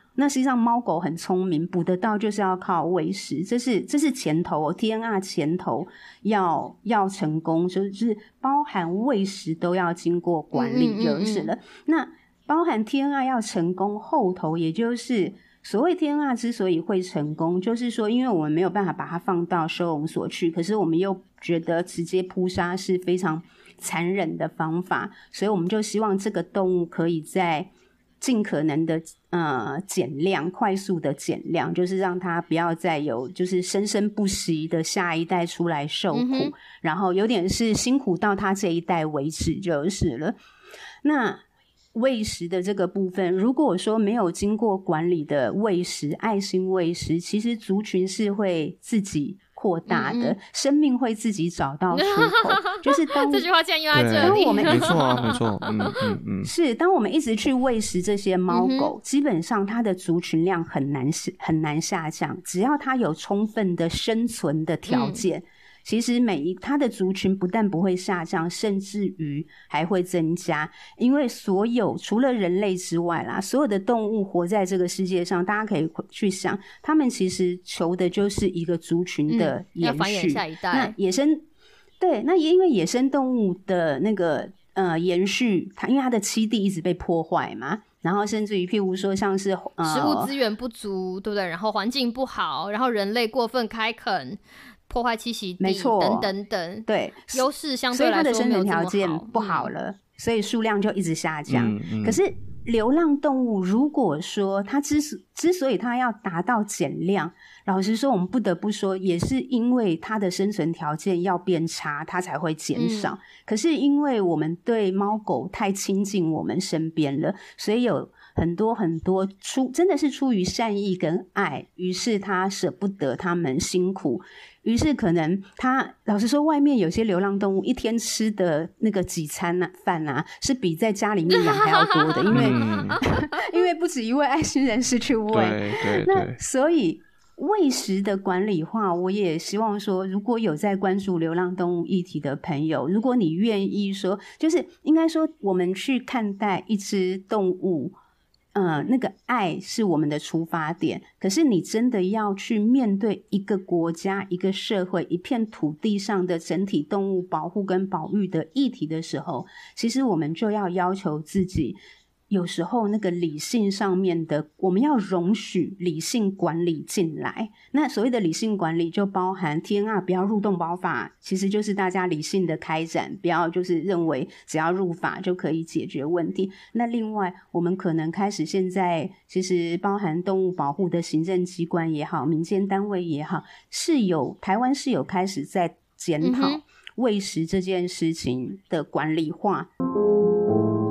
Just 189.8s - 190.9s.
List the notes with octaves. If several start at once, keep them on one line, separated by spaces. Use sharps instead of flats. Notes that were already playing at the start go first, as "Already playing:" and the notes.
Already playing: F3 C4
G#3
F3
A2
G#3